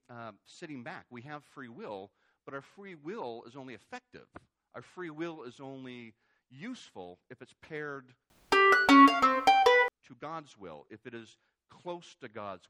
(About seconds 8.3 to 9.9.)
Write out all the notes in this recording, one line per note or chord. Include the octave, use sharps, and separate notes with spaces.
G4
F#6
C#4
F5
C4
G5
B4